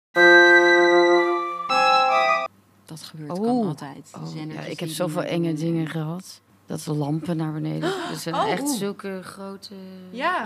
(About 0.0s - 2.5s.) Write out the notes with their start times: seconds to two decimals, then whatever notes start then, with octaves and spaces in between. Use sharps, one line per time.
0.16 F3 G6 B6
1.15 D6
1.70 C4 G#5 E6
2.10 E5 D6 D#6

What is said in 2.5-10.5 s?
dat gebeurt Oh. kan altijd. Oh, Zijn er ja, dus ik heb zoveel enge dingen gehad. Dat de lampen naar beneden. Er zijn Oh. echt zulke grote Ja.